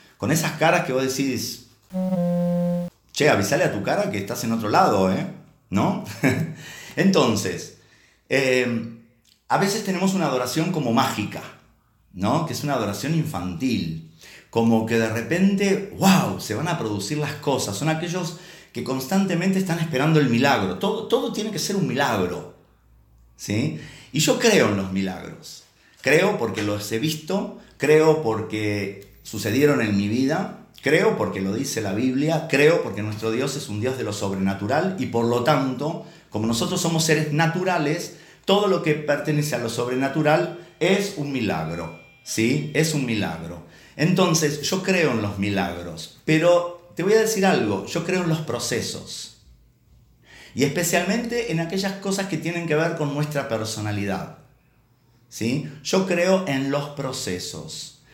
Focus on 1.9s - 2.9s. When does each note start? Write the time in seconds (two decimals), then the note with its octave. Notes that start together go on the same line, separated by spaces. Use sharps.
1.93 F#3
2.10 F#3
2.16 F3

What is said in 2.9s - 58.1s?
che, avisale a tu cara que estás en otro lado, ¿eh? ¿No? Entonces, eh, a veces tenemos una adoración como mágica, ¿no? Que es una adoración infantil, como que de repente, wow, se van a producir las cosas. Son aquellos que constantemente están esperando el milagro. Todo, todo tiene que ser un milagro. ¿sí? Y yo creo en los milagros. Creo porque los he visto, creo porque sucedieron en mi vida, creo porque lo dice la Biblia, creo porque nuestro Dios es un Dios de lo sobrenatural y por lo tanto, como nosotros somos seres naturales, todo lo que pertenece a lo sobrenatural es un milagro. ¿Sí? Es un milagro. Entonces, yo creo en los milagros, pero te voy a decir algo, yo creo en los procesos. Y especialmente en aquellas cosas que tienen que ver con nuestra personalidad. ¿Sí? Yo creo en los procesos.